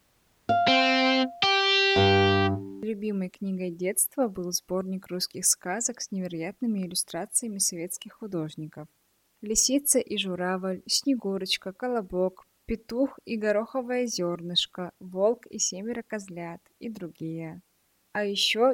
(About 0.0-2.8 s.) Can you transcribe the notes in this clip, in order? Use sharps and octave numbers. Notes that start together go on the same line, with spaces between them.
F5
C4
G4
G2